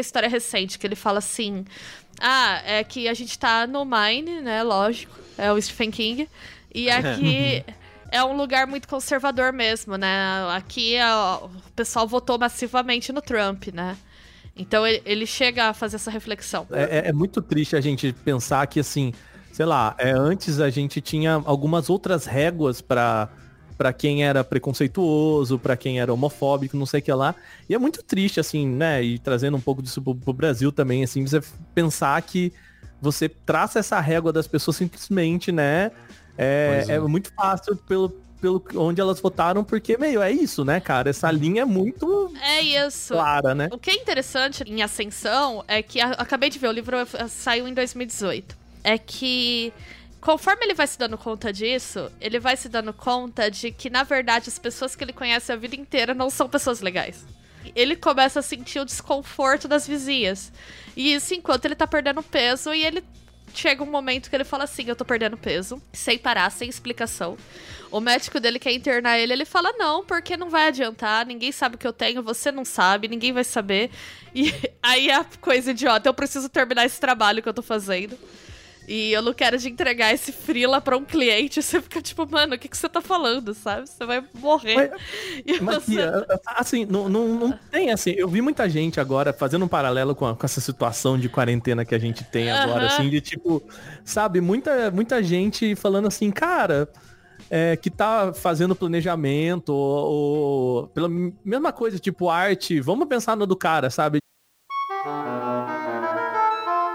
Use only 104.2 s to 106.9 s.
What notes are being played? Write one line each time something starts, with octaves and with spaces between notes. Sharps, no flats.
C#6
G4
D3
B2
B2
D#4
A#2
E4
A#4
A4
E6
F4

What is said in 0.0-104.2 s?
história é recente, que ele fala assim: "Ah, é que a gente tá no Mine, né, lógico, é o Stephen King, e aqui é um lugar muito conservador mesmo, né? Aqui ó, o pessoal votou massivamente no Trump, né? Então ele, ele chega a fazer essa reflexão. É, é- é muito triste a gente pensar que, assim, sei lá, é, antes a gente tinha algumas outras réguas pra para quem era preconceituoso, pra quem era homofóbico, não sei o que lá. E é muito triste, assim, né? E trazendo um pouco disso pro, pro Brasil também, assim, você pensar que você traça essa régua das pessoas simplesmente, né? É, é. é muito fácil pelo, pelo onde elas votaram, porque, meio, é isso, né, cara? Essa linha é muito É isso. clara, né? O que é interessante em Ascensão é que a- acabei de ver, o livro saiu em 2018. É que conforme ele vai se dando conta disso, ele vai se dando conta de que, na verdade, as pessoas que ele conhece a vida inteira não são pessoas legais. Ele começa a sentir o desconforto das vizinhas. E isso enquanto ele tá perdendo peso e ele chega um momento que ele fala assim: Eu tô perdendo peso, sem parar, sem explicação. O médico dele quer internar ele, ele fala: Não, porque não vai adiantar, ninguém sabe o que eu tenho, você não sabe, ninguém vai saber. E aí a coisa idiota: Eu preciso terminar esse trabalho que eu tô fazendo. E eu não quero te entregar esse frila pra um cliente. Você fica tipo, mano, o que, que você tá falando, sabe? Você vai morrer. E Mas, você- assim, não, não, não tem assim. Eu vi muita gente agora fazendo um paralelo com, a- com essa situação de quarentena que a gente tem agora, Aham. assim, de tipo, sabe, muita, muita gente falando assim, cara. é, que tá fazendo planejamento, ou, ou pela mesma coisa, tipo arte, vamos pensar no do cara, sabe?